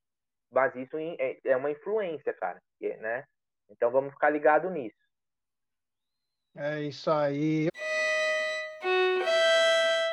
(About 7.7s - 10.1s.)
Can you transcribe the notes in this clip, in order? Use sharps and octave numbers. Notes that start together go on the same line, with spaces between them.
D#5 B6
F#4
E5 G6